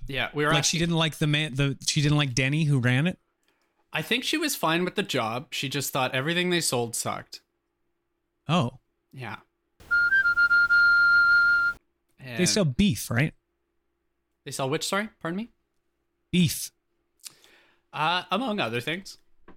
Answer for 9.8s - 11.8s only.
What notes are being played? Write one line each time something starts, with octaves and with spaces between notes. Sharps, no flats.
F6
G6
F6
F6
F6
F6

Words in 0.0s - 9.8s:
yeah, we were Like asking- she didn't like the man. The she didn't like Denny who ran it. I think she was fine with the job. She just thought everything they sold sucked. Oh, Yeah,